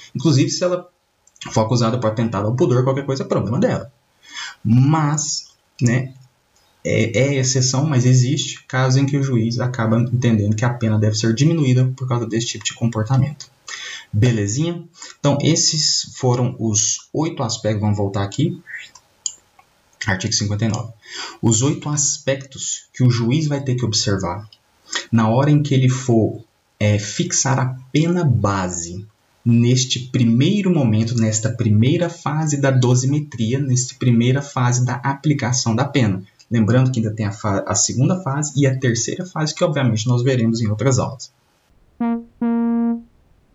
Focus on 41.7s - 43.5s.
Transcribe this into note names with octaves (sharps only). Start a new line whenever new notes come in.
A#3
A#3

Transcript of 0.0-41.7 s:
Inclusive, se ela for acusada por atentado ao pudor, qualquer coisa, é problema dela. Mas, né, é, é, exceção, mas existe caso em que o juiz acaba entendendo que a pena deve ser diminuída por causa desse tipo de comportamento. Belezinha? Então, esses foram os oito aspectos. Vamos voltar aqui. Artigo 59. Os oito aspectos que o juiz vai ter que observar na hora em que ele for é, fixar a pena base neste primeiro momento, nesta primeira fase da dosimetria, nesta primeira fase da aplicação da pena. Lembrando que ainda tem a, a, segunda fase e a terceira fase, que obviamente nós veremos em outras aulas.